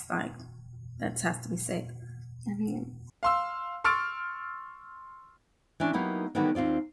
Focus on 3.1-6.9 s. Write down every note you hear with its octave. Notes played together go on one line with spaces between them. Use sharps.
F5 C6 E6
C6 C#6 E6 F6 A6 D7
E3 C#4 D4
F#3 A#3 B3 D#4 E4 G4
D3 D#3 F#3 G3 A#3 B3
D#2 C4 F4 D5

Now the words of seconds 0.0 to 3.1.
Like that has to be sick. I mean.